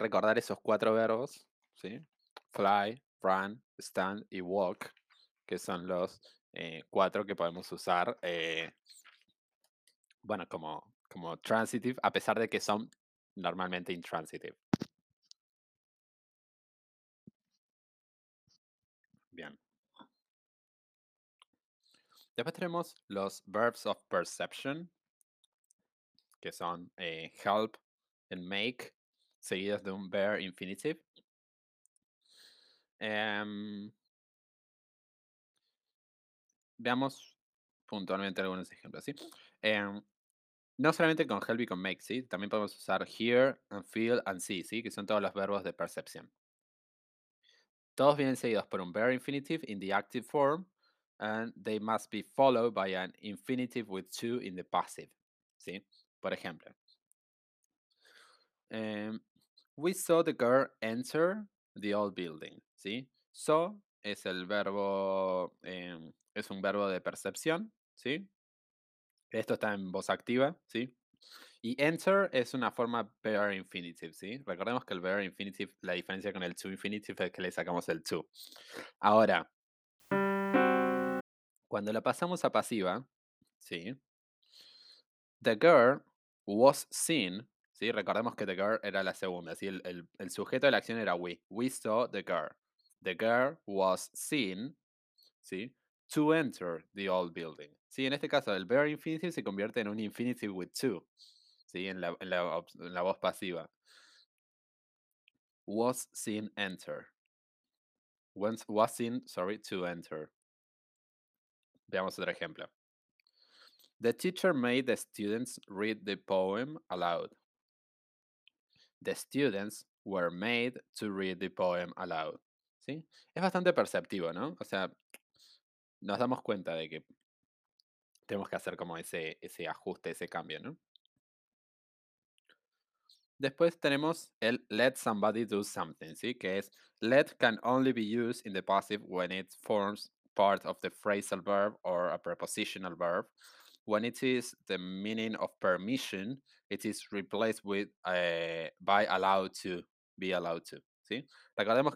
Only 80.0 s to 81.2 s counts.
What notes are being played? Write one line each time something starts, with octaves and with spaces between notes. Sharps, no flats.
G3
C4 F#4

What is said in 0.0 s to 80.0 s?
recordar esos cuatro verbos, ¿sí? Fly, run, stand y walk, que son los eh, cuatro que podemos usar, eh, bueno, como, como transitive, a pesar de que son normalmente intransitive. Bien. Después tenemos los verbs of perception, que son eh, help and make, seguidos de un bare infinitive. Em, veamos puntualmente algunos ejemplos, ¿sí? Em, no solamente con help y con make, ¿sí? También podemos usar hear and feel and see, ¿sí? Que son todos los verbos de percepción. Todos vienen seguidos por un bare infinitive in the active form, and they must be followed by an infinitive with to in the passive. ¿Sí? Por ejemplo, um, we saw the girl enter the old building. ¿Sí? Saw es el verbo, um, es un verbo de percepción. ¿Sí? Esto está en voz activa. ¿Sí? Y enter es una forma bare infinitive, ¿sí? Recordemos que el bare infinitive, la diferencia con el to infinitive es que le sacamos el to. Ahora,